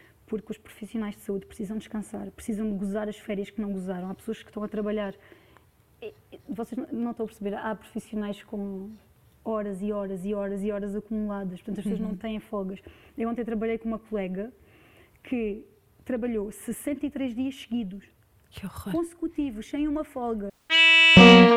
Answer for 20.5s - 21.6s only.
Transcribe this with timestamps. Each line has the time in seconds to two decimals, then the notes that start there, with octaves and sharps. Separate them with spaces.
20.71 E4
21.17 F#3 A#3 B3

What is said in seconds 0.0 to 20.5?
Porque os profissionais de saúde precisam descansar, precisam de gozar as férias que não gozaram. Há pessoas que estão a trabalhar vocês não estão a perceber, há profissionais com horas e horas e horas e horas acumuladas, portanto as pessoas Uhum. não têm folgas. Eu ontem trabalhei com uma colega que trabalhou 63 dias seguidos, consecutivos, sem uma folga.